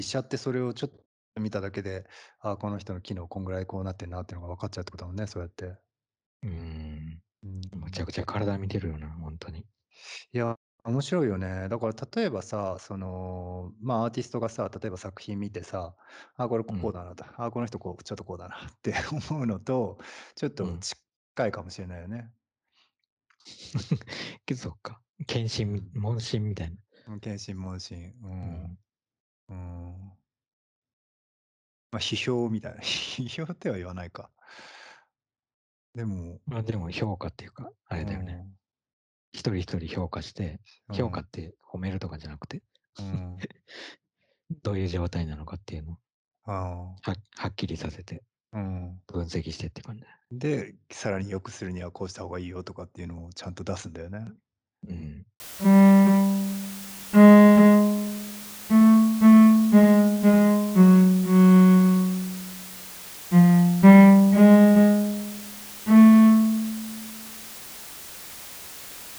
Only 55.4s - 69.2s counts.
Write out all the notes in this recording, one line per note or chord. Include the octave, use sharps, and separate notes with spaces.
G3
G#3
A3
A3
G#3
G#3
F#3
F#3
F3
G3
G#3
A3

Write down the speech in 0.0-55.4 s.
医者ってそれをちょっと見ただけで、ああ、この人の機能こんぐらいこうなってんなっていうのが分かっちゃうってことだもんね、そうやって。うん。うんむちゃくちゃ体見てるよな、本当に。いや、面白いよね。だから例えばさ、その、まあアーティストがさ、例えば作品見てさ、あ、これこうだなと、あ、この人こう、ちょっとこうだなって思うのと、ちょっと近いかもしれないよね。け どそっか。検診み、問診みたいな。うん検診問診。う。うんん。うん。まあ批評みたいな。批評っては言わないか。でも、まあでも評価っていうか、あれだよね。一人一人評価して、うん。評価って褒めるとかじゃなくて、うん。どういう状態なのかっていうのをあははっきりさせてあ。うん。分析してって感じで、さらに良くするにはこうした方がいいよとかっていうのをちゃんと出すんだよね。うん。